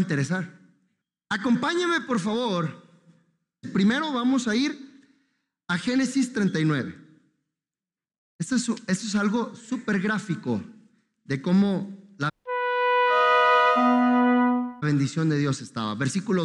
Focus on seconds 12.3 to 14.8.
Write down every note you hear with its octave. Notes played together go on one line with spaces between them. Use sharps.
B4
D#5 F5
B3 B4